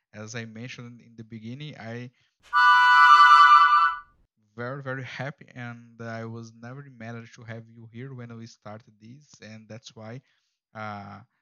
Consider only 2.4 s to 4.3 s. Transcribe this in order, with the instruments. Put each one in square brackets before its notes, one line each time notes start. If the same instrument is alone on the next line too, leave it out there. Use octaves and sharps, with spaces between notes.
[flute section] B5 D6 E6 F#6